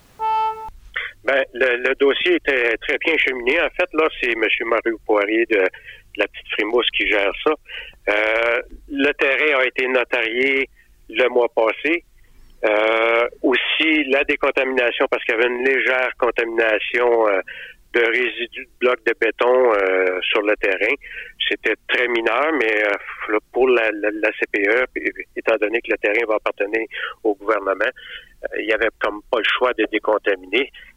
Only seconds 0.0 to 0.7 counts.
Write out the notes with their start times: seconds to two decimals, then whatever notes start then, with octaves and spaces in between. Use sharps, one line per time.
0.21 A4